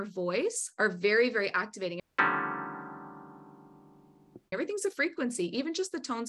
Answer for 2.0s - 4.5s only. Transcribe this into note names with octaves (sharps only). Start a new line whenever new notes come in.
D3 D#3 F3 G3 A3 C#4